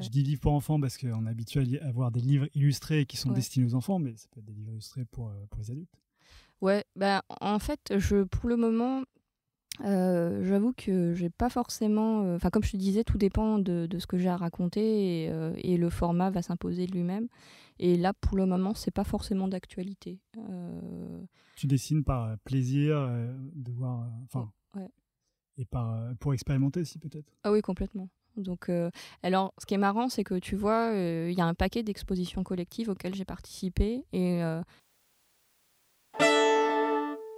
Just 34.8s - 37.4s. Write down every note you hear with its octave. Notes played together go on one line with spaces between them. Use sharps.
D4 A4 E5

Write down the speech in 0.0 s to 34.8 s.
je dis livres pour enfants parce qu'on est habitué à avoir des livres illustrés qui sont Ouais. destinés aux enfants, mais ça peut être des livres illustrés pour, pour les adultes. ouais, bah en fait, je pour le moment, euh, j'avoue que j'ai pas forcément, euh, enfin comme je te disais, tout dépend de, de ce que j'ai à raconter et, euh, et le format va s'imposer de lui-même. Et là, pour le moment, c'est pas forcément d'actualité. Tu dessines par plaisir de voir, enfin, Ouais. et par pour expérimenter aussi peut-être. Ah oui, complètement. Donc, euh, alors, ce qui est marrant, c'est que tu vois, euh, il y a un paquet d'expositions collectives auxquelles j'ai participé et, euh,